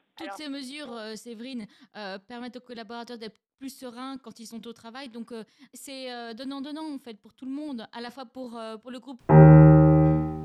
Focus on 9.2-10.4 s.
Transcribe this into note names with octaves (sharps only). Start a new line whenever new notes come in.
D#2